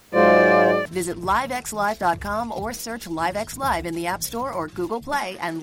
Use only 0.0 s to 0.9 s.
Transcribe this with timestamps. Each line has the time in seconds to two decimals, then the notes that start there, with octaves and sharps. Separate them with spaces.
0.14 G#2 F#3 G#3 F4 C5 D5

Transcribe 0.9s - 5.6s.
Visit livexlive.com or search LiveX Live in the App Store Store or Google Play and